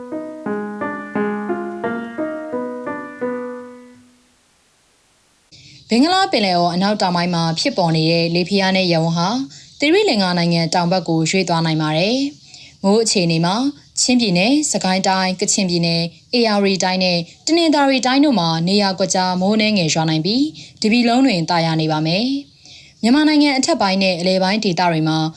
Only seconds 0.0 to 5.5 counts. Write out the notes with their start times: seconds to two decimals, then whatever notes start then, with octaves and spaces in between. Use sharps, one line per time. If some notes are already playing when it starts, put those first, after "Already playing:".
Already playing: B3
0.12 D#4
0.46 G#3
0.81 D4
1.15 G#3
1.49 F4
1.84 A#3
2.18 D#4
2.52 B3
2.86 D4
3.21 B3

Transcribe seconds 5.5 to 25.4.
ဘင်္ဂလားပင်လယ်အော်အနောက်တောင်ပိုင်းမှာဖြစ်ပေါ်နေတဲ့လေဖိအားနဲ့ရဝန်းဟာသီရိလင်္ကာနိုင်ငံတောင်ဘက်ကိုရွေ့သွားနိုင်ပါတယ်။မိုးအခြေအနေမှာချင်းပြည်နယ်၊စကိုင်းတိုင်း၊ကချင်ပြည်နယ်၊အေရီတိုင်းနဲ့တနင်္သာရီတိုင်းတို့မှာနေရာကွက်ကြားမိုးနှဲငယ်ရွာနိုင်ပြီးတပီလုံးတွင်တာယာနေပါမယ်။မြန်မာနိုင်ငံအထက်ပိုင်းနဲ့အလဲပိုင်းဒေသတွေမှာ